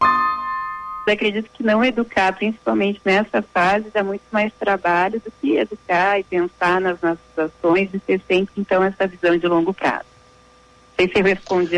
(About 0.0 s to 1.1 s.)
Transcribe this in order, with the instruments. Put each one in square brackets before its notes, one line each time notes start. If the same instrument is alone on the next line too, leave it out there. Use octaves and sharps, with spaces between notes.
[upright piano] C6 D#6 A6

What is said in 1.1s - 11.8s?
acredito que não educar, principalmente nessa fase, dá muito mais trabalho do que educar e pensar nas nossas ações e ter sempre, então, essa visão de longo prazo. Não sei se eu respondi